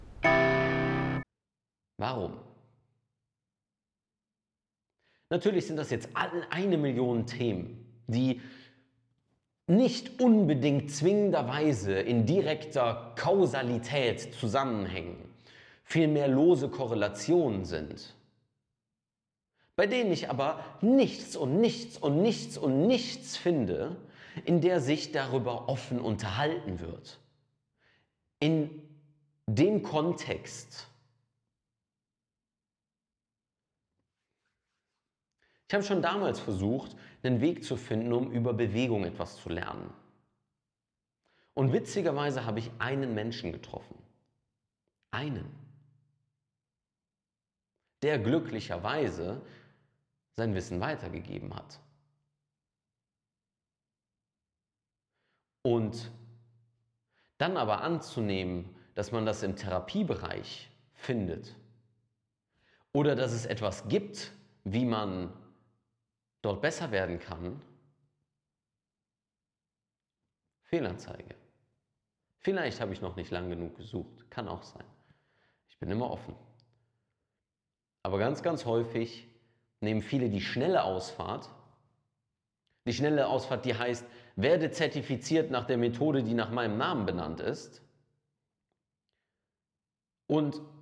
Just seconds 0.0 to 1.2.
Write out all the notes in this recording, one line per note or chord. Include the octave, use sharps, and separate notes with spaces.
C3 E3 E4 G4 D#6 A6 C#7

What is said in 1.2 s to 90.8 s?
Warum? Natürlich sind das jetzt eine Million Themen, die nicht unbedingt zwingenderweise in direkter Kausalität zusammenhängen, vielmehr lose Korrelationen sind, bei denen ich aber nichts und nichts und nichts und nichts finde, in der sich darüber offen unterhalten wird. In dem Kontext, Ich habe schon damals versucht, einen Weg zu finden, um über Bewegung etwas zu lernen. Und witzigerweise habe ich einen Menschen getroffen. Einen. Der glücklicherweise sein Wissen weitergegeben hat. Und dann aber anzunehmen, dass man das im Therapiebereich findet oder dass es etwas gibt, wie man dort besser werden kann, Fehlanzeige. Vielleicht habe ich noch nicht lang genug gesucht, kann auch sein. Ich bin immer offen. Aber ganz, ganz häufig nehmen viele die schnelle Ausfahrt. Die schnelle Ausfahrt, die heißt, werde zertifiziert nach der Methode, die nach meinem Namen benannt ist. Und